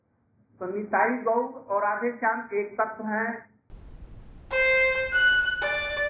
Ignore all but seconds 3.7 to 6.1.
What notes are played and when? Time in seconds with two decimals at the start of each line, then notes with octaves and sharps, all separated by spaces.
4.52 C5
5.13 F#6
5.62 D5